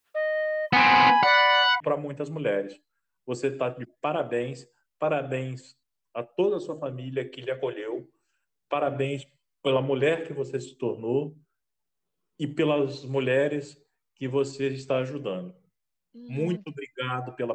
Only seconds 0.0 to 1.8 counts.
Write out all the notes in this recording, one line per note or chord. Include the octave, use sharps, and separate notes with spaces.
D#5
B3 C4 G#5 B5
D5 F#5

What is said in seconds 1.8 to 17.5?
para muitas mulheres. Você está de parabéns, parabéns a toda a sua família que lhe acolheu, parabéns pela mulher que você se tornou e pelas mulheres que você está ajudando. Uhum. Muito obrigado pela